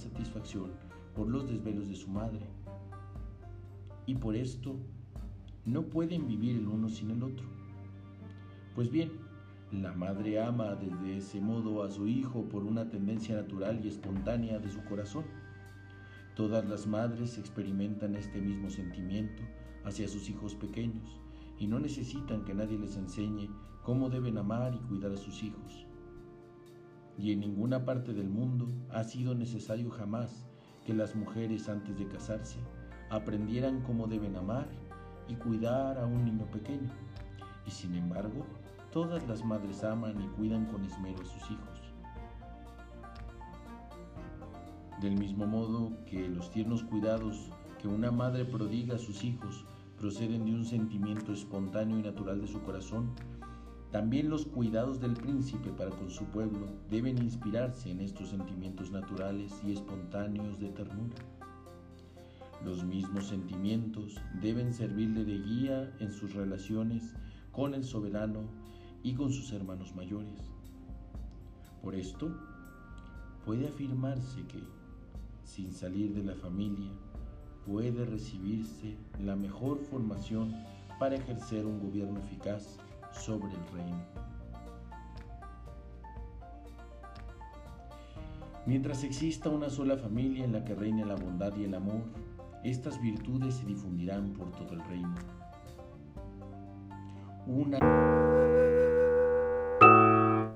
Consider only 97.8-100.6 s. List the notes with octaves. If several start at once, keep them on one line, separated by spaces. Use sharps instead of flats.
D#2 B4
A2 F#4 D#6 E6 E7